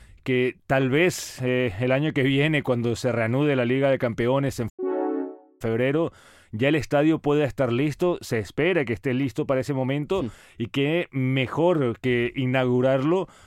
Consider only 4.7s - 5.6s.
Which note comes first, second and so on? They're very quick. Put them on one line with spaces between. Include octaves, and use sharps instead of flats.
F#4 C#4 A4 D#4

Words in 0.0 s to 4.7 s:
que tal vez el año que viene, cuando se reanude la Liga de Campeones en